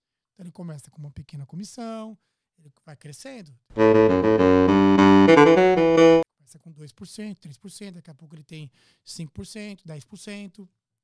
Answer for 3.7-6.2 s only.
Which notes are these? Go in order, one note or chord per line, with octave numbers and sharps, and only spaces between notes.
A2
A2
F#2
A2
F#2
G2
G2
E3
D3
E3
F#3
E3
E3